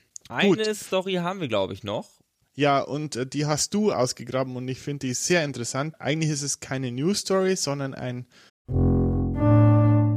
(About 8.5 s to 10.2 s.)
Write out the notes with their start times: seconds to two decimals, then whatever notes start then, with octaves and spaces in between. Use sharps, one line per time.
8.70 F1
9.37 A2 D4